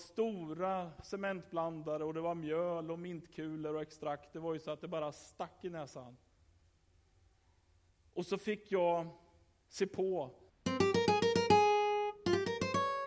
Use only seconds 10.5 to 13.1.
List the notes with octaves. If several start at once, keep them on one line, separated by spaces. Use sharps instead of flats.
C4
G4
A#4
G#4
A#4
A#4
G#4
F4
G4
A#4
C5
C#5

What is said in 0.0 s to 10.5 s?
stora cementblandare och det var mjöl och mintkulor och extrakt. Det var ju så att det bara stack i näsan. Och så fick jag se på